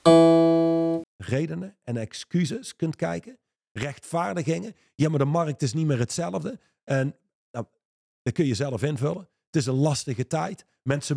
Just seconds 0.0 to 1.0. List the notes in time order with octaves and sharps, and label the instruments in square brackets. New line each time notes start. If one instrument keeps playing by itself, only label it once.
[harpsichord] E3